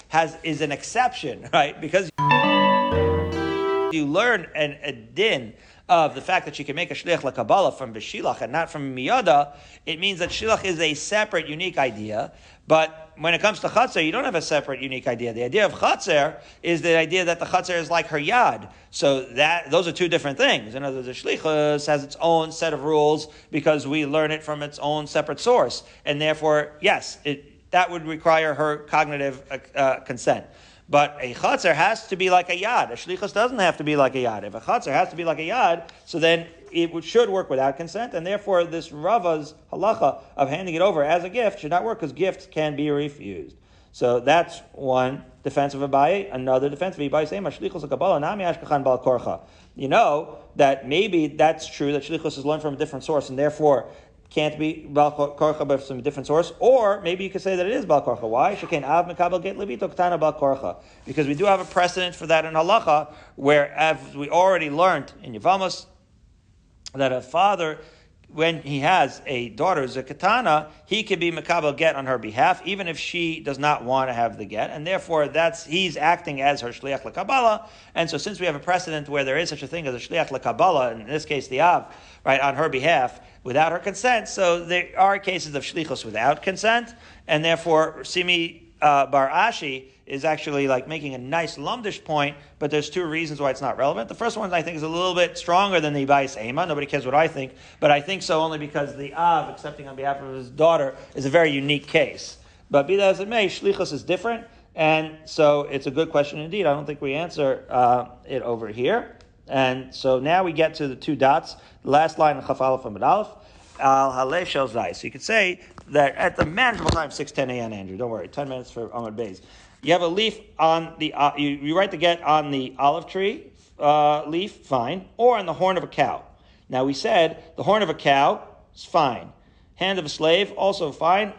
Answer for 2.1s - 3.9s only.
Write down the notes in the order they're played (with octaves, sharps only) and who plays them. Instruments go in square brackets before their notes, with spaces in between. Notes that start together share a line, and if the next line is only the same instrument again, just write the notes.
[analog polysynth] D3 [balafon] B5
[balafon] B3 B4 [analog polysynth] C#5 [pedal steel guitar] A5
[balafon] G3 D4 [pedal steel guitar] B5
[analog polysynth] F2 D#3 [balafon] A#4 D5
[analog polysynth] E4 G4